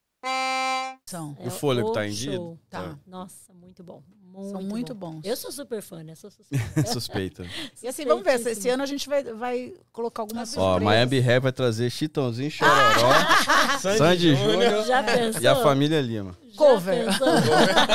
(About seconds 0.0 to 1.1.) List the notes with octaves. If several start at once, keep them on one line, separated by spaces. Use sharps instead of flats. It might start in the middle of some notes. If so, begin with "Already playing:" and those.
C4